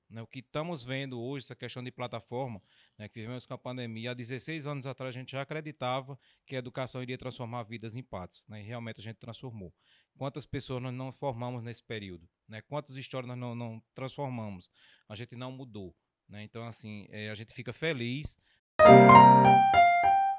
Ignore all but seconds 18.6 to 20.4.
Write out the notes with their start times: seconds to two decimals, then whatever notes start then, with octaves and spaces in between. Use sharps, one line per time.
18.79 D#5
18.85 C3 G3 A#3 F5
19.09 C6
19.15 A#5
19.45 G5
19.74 F5
20.03 G5